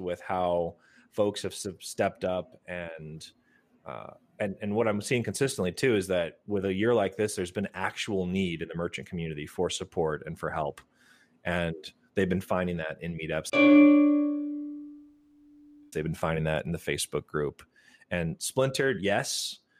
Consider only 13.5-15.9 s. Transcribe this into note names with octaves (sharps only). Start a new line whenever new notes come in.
D4 C#5 D5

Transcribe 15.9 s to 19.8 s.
They've been finding that in the Facebook group, and splintered, yes,